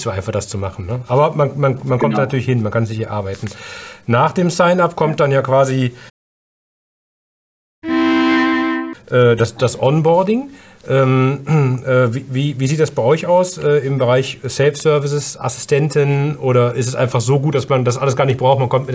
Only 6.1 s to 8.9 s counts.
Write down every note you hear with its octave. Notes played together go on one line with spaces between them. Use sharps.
C4 E4